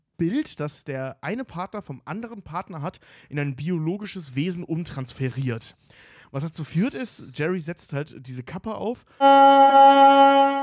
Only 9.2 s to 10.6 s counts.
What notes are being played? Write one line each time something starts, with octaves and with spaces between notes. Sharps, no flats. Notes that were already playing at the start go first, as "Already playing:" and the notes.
Already playing: C#4
C#4